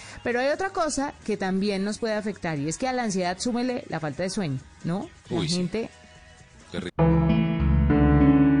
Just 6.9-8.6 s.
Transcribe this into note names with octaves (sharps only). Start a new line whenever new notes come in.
C#2 E3
A3
C#2
C#2 D3
C#4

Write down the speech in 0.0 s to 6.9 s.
pero hay otra cosa que también nos puede afectar y es que a la ansiedad súmele la falta de sueño ¿no? la Uy, gente Terrible.